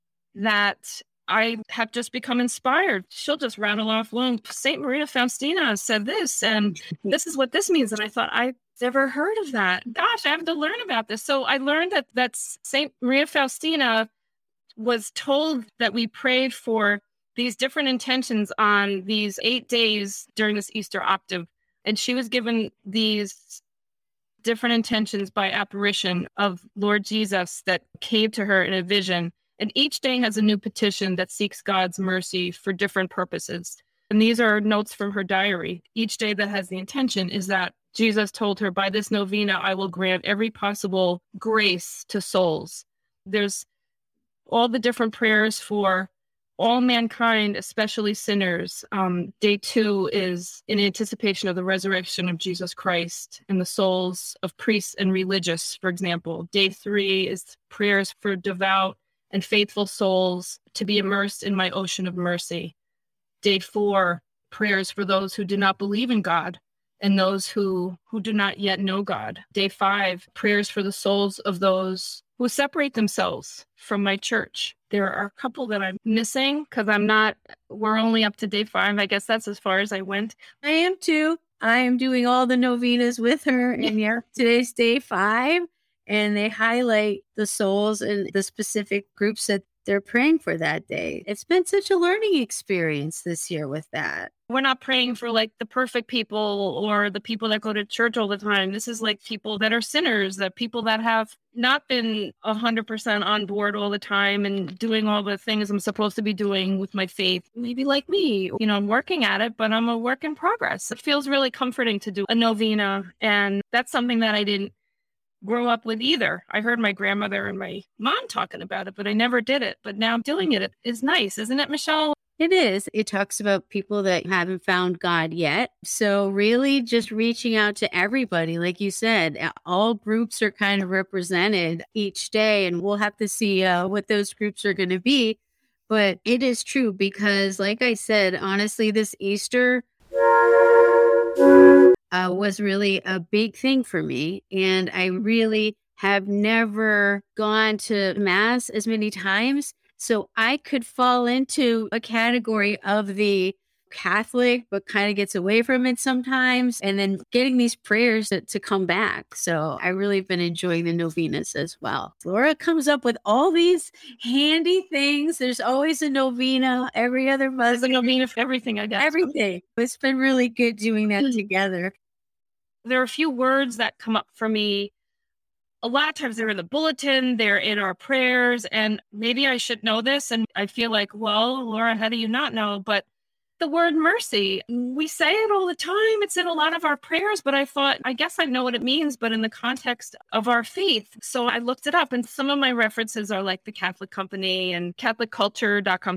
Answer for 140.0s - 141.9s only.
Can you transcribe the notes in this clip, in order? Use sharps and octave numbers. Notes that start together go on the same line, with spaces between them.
F4 A#4 C#5
C#4 F#4 B4 C#5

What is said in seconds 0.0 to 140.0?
that I have just become inspired. She'll just rattle off, well, Saint Maria Faustina said this, and this is what this means. And I thought, I never heard of that. Gosh, I have to learn about this. So I learned that that Saint Maria Faustina was told that we prayed for these different intentions on these eight days during this Easter octave. And she was given these different intentions by apparition of Lord Jesus that came to her in a vision. And each day has a new petition that seeks God's mercy for different purposes. And these are notes from her diary. Each day that has the intention is that Jesus told her, By this novena, I will grant every possible grace to souls. There's all the different prayers for all mankind, especially sinners. Um, day two is in anticipation of the resurrection of Jesus Christ and the souls of priests and religious, for example. Day three is prayers for devout and faithful souls to be immersed in my ocean of mercy. Day four, prayers for those who do not believe in God and those who who do not yet know God. Day 5, prayers for the souls of those who separate themselves from my church. There are a couple that I'm missing cuz I'm not we're only up to day 5. I guess that's as far as I went. I am too. I am doing all the novenas with her and yeah, today's day 5 and they highlight the souls and the specific groups that they're praying for that day. It's been such a learning experience this year with that. We're not praying for like the perfect people or the people that go to church all the time. This is like people that are sinners, that people that have not been 100% on board all the time and doing all the things I'm supposed to be doing with my faith. Maybe like me, you know, I'm working at it, but I'm a work in progress. It feels really comforting to do a novena. And that's something that I didn't grow up with either. I heard my grandmother and my mom talking about it, but I never did it. But now doing it is nice, isn't it, Michelle? It is. It talks about people that haven't found God yet. So, really, just reaching out to everybody. Like you said, all groups are kind of represented each day, and we'll have to see uh, what those groups are going to be. But it is true because, like I said, honestly, this Easter